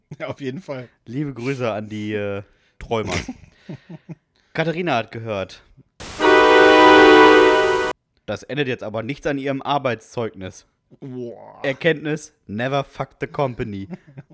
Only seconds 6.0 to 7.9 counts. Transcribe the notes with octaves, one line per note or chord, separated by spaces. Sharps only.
D#4 F#4 G4 A4 B4